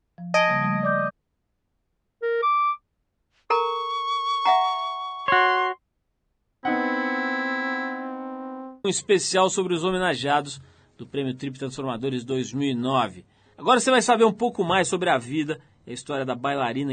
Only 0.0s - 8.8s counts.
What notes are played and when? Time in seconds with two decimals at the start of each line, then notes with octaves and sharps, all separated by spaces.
0.18 F3
0.34 D#5 G#5 A5 G#6 D7
0.47 C#3 G3 A#3
0.60 F3 G3 A3
0.83 D5 D6 G6
2.22 A#4
2.43 D6
3.50 A4 A#4 A#5 C#6
4.45 E5 F#5 A#5
5.28 F#4 C#5 C6
6.65 B3 C4 D#4 E4 F#5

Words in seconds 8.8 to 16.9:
um especial sobre os homenageados do Prêmio Trip Transformadores 2009. Agora você vai saber um pouco mais sobre a vida e a história da bailarina